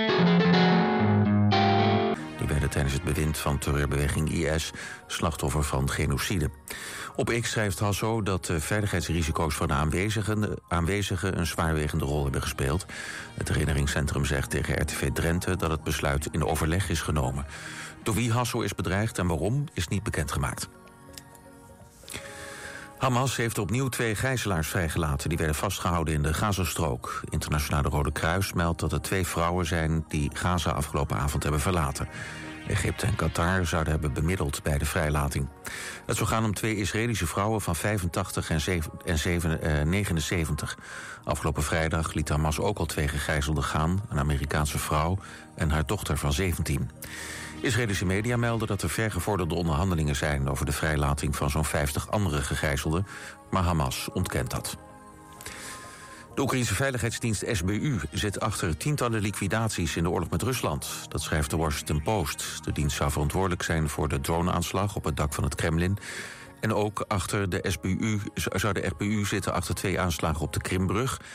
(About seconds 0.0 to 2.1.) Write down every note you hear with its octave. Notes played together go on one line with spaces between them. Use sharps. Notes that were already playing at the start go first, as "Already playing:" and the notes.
Already playing: A3
F#4 G#4
F3
G#4
F3 A4
F#4 G#4
A3
G#2
G#2
G#2 F4 G4
A3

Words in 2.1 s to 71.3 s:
Die werden tijdens het bewind van terreurbeweging IS slachtoffer van genocide. Op X schrijft Hasso dat de veiligheidsrisico's van de aanwezigen, aanwezigen een zwaarwegende rol hebben gespeeld. Het herinneringscentrum zegt tegen RTV Drenthe dat het besluit in overleg is genomen. Door wie Hasso is bedreigd en waarom is niet bekendgemaakt. Hamas heeft opnieuw twee gijzelaars vrijgelaten... die werden vastgehouden in de Gazastrook. Internationale Rode Kruis meldt dat er twee vrouwen zijn... die Gaza afgelopen avond hebben verlaten. Egypte en Qatar zouden hebben bemiddeld bij de vrijlating. Het zou gaan om twee Israëlische vrouwen van 85 en, 7, en 7, eh, 79. Afgelopen vrijdag liet Hamas ook al twee gegijzelden gaan... een Amerikaanse vrouw en haar dochter van 17. Israëlische media melden dat er vergevorderde onderhandelingen zijn... over de vrijlating van zo'n 50 andere gegijzelden, maar Hamas ontkent dat. De Oekraïnse veiligheidsdienst SBU zit achter tientallen liquidaties in de oorlog met Rusland. Dat schrijft de Washington Post. De dienst zou verantwoordelijk zijn voor de droneaanslag op het dak van het Kremlin. En ook achter de SBU, zou de SBU zitten achter twee aanslagen op de Krimbrug...